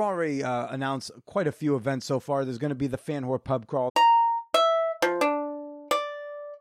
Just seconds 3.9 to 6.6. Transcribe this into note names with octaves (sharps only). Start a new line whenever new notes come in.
A#5
E5
F3
D4
D5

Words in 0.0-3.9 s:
already uh, announced quite a few events so far. There's going to be the Fan Whore Pub Crawl.